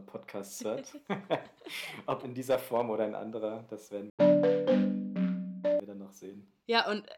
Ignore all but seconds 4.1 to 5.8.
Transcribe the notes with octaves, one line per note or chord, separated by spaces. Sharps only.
D3 F#3 B3 D4 D5
B4
G3 B3 D4 C5
F#3 C4
D4 D5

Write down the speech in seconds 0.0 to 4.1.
Podcasts hört. Ob in dieser Form oder in anderer, das werden